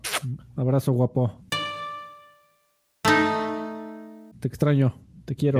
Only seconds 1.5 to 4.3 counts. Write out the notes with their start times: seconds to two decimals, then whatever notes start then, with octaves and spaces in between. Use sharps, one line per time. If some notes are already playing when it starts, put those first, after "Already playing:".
1.52 D5
3.05 A3 D#4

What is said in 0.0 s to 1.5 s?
Abrazo, guapo.